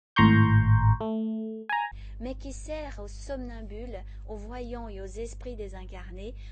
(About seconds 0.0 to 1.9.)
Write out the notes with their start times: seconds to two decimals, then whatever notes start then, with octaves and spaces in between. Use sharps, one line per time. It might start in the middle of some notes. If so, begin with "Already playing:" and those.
0.16 G#1 A2 A#5 C6 C#6 G6
1.01 A3
1.69 G#5 A#5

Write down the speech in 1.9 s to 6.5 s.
mais qui sert aux somnambules, aux voyants et aux esprits désincarnés